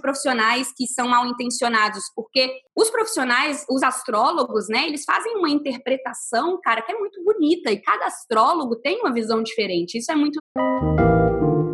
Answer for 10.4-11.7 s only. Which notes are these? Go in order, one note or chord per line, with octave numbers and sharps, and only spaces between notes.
C4 D#5 B5
D#2 D#3
A1 E3 A#3 E4 G4 F5
D3 D#3 F4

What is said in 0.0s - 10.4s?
profissionais que são mal intencionados, porque os profissionais, os astrólogos, né, eles fazem uma interpretação, cara, que é muito bonita, e cada astrólogo tem uma visão diferente, isso é muito